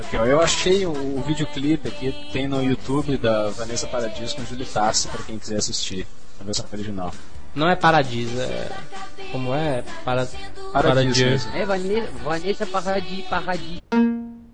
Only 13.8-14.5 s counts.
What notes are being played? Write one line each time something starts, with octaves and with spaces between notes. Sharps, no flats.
A#3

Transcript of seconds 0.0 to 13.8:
Ó, eu achei o, o videoclipe aqui, tem no YouTube da Vanessa Paradis com Julie Tassi, pra quem quiser assistir. A versão original. Não é Paradis, é. Como é? Para... Paradis mesmo. É Vanessa, Vanessa Paradis, Paradis.